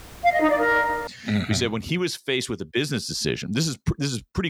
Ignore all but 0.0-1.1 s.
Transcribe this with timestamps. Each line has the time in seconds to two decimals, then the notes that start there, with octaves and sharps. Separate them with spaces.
0.22 F5
0.31 D#5
0.40 D#4
0.50 D5
0.59 A#4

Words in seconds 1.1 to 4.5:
Mm-hmm. He said when he was faced with a business decision, this is this is pretty